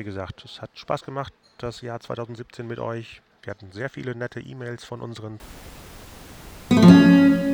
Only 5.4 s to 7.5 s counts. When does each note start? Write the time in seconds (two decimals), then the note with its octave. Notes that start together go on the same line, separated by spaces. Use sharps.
6.71 B3
6.77 A3
6.82 F3
6.88 C#4